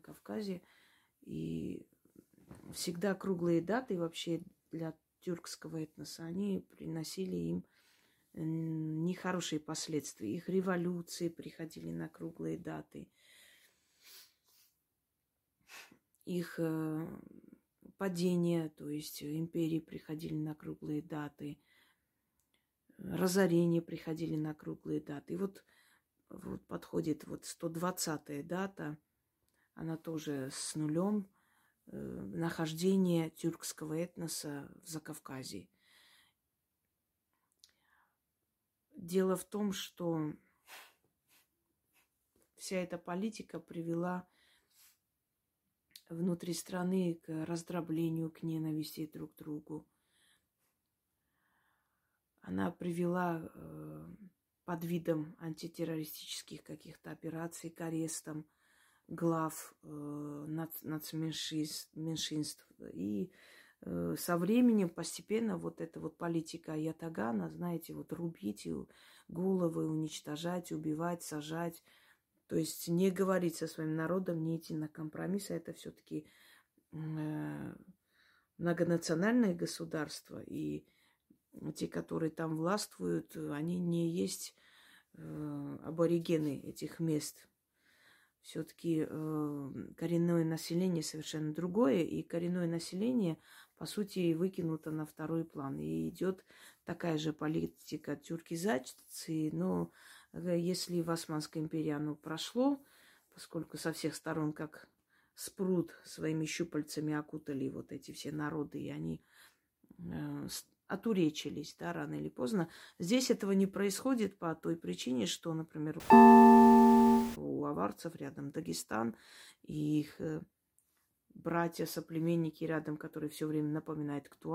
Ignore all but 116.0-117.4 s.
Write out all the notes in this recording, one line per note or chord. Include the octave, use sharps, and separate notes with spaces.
A#3 G4 A5